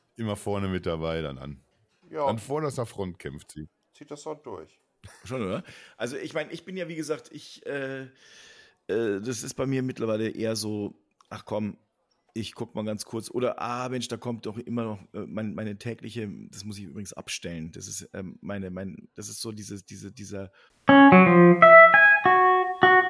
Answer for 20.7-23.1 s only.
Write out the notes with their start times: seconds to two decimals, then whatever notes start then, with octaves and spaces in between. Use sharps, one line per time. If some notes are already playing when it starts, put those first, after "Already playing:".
20.89 C#4
21.12 F#3
21.26 F3
21.62 E5
21.94 G#5
22.26 F#4
22.83 F#4